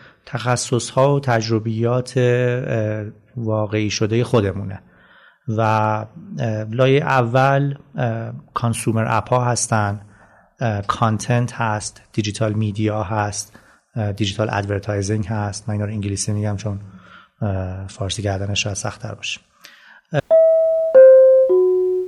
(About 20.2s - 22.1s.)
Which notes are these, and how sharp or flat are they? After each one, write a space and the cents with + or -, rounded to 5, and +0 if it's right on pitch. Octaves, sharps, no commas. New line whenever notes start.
E5 -30
C5 +5
F#4 -10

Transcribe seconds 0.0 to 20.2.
تخصص ها و تجربیات واقعی شده خودمونه. و لایه اول consumer app ها هستن content هست digital media هست digital advertising هست. من اینا رو انگلیسی میگم چون فارسی کردنش شاید سختتر باشه.